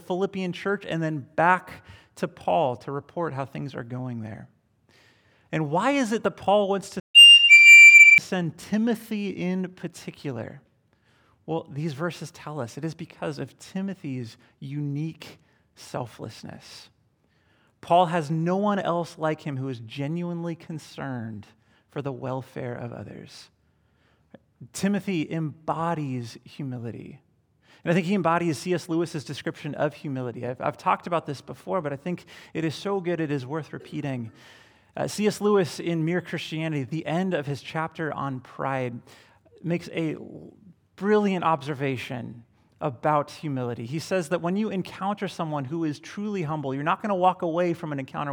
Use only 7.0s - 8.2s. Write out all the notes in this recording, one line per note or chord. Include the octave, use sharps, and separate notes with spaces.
F7
D7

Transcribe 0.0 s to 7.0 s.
Philippian church and then back to Paul to report how things are going there. And why is it that Paul wants to